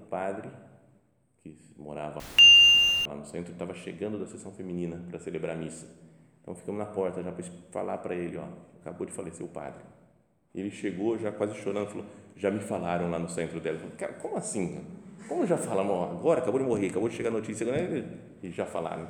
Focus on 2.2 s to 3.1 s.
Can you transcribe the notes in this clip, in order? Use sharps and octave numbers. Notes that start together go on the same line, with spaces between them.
F7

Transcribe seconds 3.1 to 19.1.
lá no centro, estava chegando da sessão feminina para celebrar a missa então ficamos na porta já para falar para ele, ó, acabou de falecer o padre. Ele chegou já quase chorando, falou, já me falaram lá no centro dela. Falei, cara, como assim? Como já falamos agora? Acabou de morrer, acabou de chegar a notícia e já falaram.